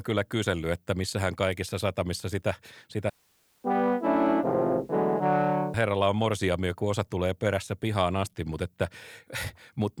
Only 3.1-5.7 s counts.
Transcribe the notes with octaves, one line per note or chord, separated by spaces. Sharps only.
G3 B3 G4
F#3 A3 C#4 D4 E4
G#1 A2 C3 E3 F3 F4
D3 E3 F#3 G#3 A3 B3
D3 F#3